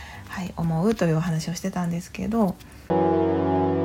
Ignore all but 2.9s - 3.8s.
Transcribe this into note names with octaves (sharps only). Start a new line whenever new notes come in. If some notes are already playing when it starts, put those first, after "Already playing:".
Already playing: F#2 E3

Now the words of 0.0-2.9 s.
はい、思うというお話をしてたんですけど